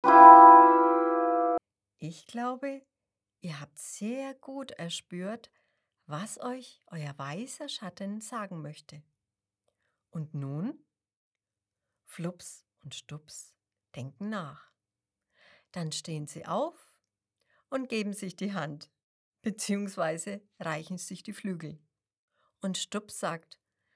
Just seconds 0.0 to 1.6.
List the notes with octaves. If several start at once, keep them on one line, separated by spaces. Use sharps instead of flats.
E4 F4 G4 B4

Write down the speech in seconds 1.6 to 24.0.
Ich glaube, ihr habt sehr gut erspürt, was euch euer weißer Schatten sagen möchte. Und nun? Flups und Stups denken nach. Dann stehen sie auf und geben sich die Hand, beziehungsweise reichen sich die Flügel. Und Stups sagt,